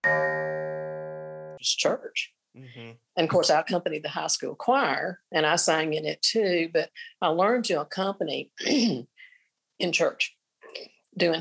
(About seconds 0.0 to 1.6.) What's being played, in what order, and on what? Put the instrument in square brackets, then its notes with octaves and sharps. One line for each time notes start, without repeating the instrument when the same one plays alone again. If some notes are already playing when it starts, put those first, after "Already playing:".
[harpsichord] D#2 [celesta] A#6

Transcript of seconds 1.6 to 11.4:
was church. Mm-hmm. And of course, I accompanied the high school choir and I sang in it too, but I learned to accompany in church, doing